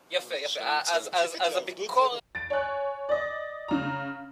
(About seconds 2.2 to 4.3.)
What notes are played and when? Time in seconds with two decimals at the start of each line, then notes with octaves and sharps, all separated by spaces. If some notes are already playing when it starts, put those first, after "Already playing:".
2.35 A6 D7
2.50 C#5 G#5 F#6
3.09 D5 D#5
3.68 C#3 A#5